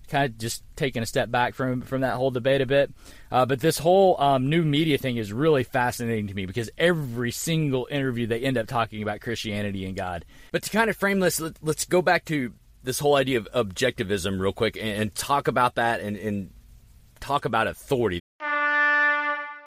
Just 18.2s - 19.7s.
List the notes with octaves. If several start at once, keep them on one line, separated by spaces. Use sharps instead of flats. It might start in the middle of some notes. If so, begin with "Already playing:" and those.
D4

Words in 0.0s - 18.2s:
Kind of just taking a step back from from that whole debate a bit. Uh, but this whole um, new media thing is really fascinating to me because every single interview they end up talking about Christianity and God. But to kind of frame this, let, us go back to this whole idea of objectivism real quick and, and talk about that and, and talk about authority.